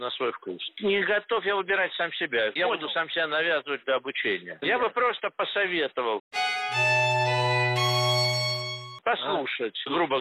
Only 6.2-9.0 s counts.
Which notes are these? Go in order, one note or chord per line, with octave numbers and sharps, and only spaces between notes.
G#4 F#5
B2 A5
B4
C#6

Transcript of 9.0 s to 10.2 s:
послушать, грубо